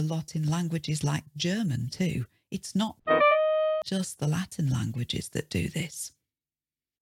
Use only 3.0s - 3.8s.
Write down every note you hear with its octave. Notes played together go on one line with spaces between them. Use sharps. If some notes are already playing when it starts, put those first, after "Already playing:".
F2 D#3 B3 D#5
D5
D#5